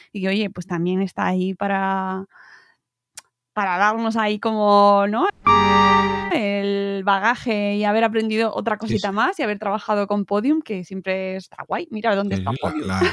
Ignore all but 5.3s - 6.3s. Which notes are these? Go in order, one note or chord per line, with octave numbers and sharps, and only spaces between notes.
F#1 G3 G4 G#4 A#5 D6